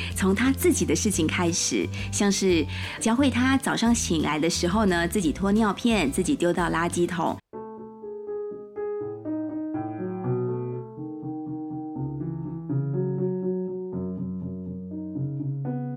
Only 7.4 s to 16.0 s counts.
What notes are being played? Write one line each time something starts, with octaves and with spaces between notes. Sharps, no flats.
A3
A3
G#4
G#4
G#3
G#4
A2
D#4
D#4
A2
F#3
B2
A3
A3
D#3
D#3
D#3
D#3
C#2
E3
E3
C#3
F#3
F#3
F#3
F#3
F#2
F#2
F#2
F#2
D#4
C#3
C#3
B3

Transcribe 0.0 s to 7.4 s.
从他自己的事情开始，像是教会他早上醒来的时候呢，自己脱尿片，自己丢到垃圾桶。